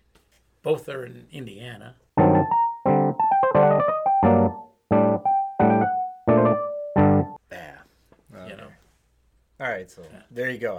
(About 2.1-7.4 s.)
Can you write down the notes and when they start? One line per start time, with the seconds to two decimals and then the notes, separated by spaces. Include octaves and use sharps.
2.17 G2 D#3 F#3 C4 A5
2.35 A5
2.51 A#5
2.86 D3 G3 C4
3.19 A5
3.31 G5
3.43 C5
3.55 D3 G3 D4 C5
3.63 F#5
3.71 D#5
3.80 D5
3.88 D#5
4.06 G5
4.23 G2 F#3 A#3 D4 A5
4.91 A2 G3 D4
5.25 G5
5.59 A2 G3 D4 F#5
5.70 G5
5.81 F#5
6.28 A#2 A3 D4 D5
6.38 C5
6.45 D5
6.96 G2 D3 G3 A5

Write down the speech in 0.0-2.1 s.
both are in Indiana.